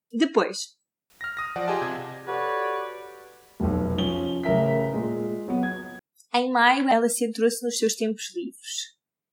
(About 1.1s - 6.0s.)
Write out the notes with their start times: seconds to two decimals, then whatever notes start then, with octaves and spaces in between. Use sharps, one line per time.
1.21 F6 A#6
1.37 D#6 A#6
1.56 F3 D5 F#5
1.68 F4 G4 G#4 D#5 G#5 A5
1.82 C3 G#6
2.28 F#4 G4 A4 B4 C#5 D5
3.60 F1 B1
3.98 F3 C#4 G7
4.43 A1 C#3 A#4 E5 B6
4.93 A#2 G#3
5.48 F#3 B3
5.63 G#6